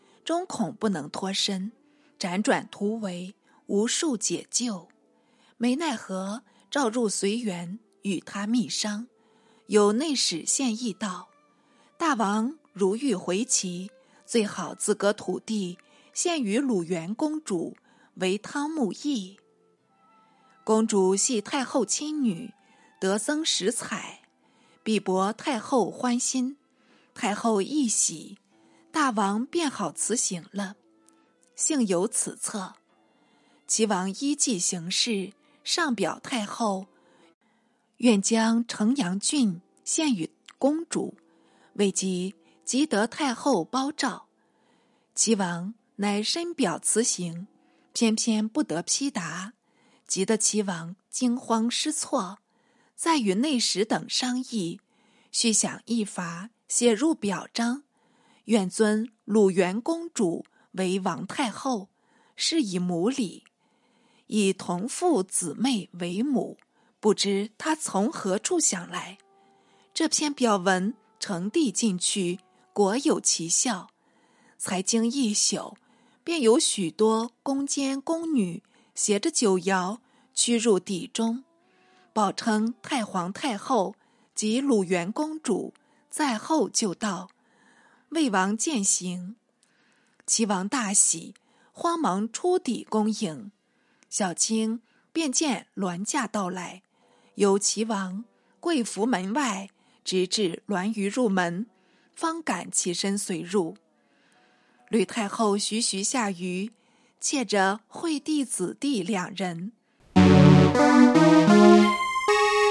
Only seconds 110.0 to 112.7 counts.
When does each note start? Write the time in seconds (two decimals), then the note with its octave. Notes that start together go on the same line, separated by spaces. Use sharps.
110.16 F#2 D3 F#3
110.75 B3 D4
111.15 E3 D#4
111.47 G#3 F4
111.82 C6
112.28 G#4 C#6 A#6 E7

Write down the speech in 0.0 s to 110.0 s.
终恐不能脱身，辗转突围，无数解救。没奈何，召入随园与他密商。有内史献议道：“大王如欲回齐，最好自割土地，献于鲁元公主。”为汤沐邑，公主系太后亲女，得僧食彩，必博太后欢心。太后一喜，大王便好辞行了。幸有此策，齐王依计行事，上表太后，愿将城阳郡献与公主，未及即得太后褒诏。齐王乃深表辞行。偏偏不得批答，急得齐王惊慌失措，再与内史等商议，续想一法，写入表彰，愿尊鲁元公主为王太后，是以母礼，以同父姊妹为母。不知他从何处想来，这篇表文呈递进去，果有奇效。才经一宿，便有许多宫监宫女携着酒肴驱入邸中，报称太皇太后及鲁元公主在后就到，魏王见行，齐王大喜，慌忙出邸恭迎。小青便见銮驾到来。由齐王跪伏门外，直至栾舆入门，方敢起身随入。吕太后徐徐下舆，借着惠帝子弟两人